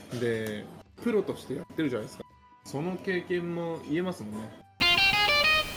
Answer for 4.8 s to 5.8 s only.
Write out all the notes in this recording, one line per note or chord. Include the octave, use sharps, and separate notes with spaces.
F4
G4
G#4
D5
D#5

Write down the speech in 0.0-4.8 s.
でプロとしてやってるじゃないですか。その経験も言えますもんね。